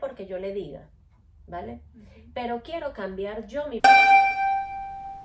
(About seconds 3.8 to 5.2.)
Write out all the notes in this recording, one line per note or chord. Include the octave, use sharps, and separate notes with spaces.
G5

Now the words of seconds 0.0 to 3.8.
porque yo le diga, ¿vale? Pero quiero cambiar yo mi